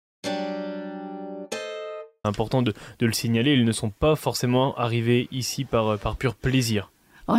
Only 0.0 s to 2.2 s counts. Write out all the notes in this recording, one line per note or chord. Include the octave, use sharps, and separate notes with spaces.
F#3 G3 D4 G4
A4 C5 D#5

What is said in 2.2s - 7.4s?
important de, de, le signaler, ils ne sont pas forcément arrivés ici par, par pur plaisir. Oh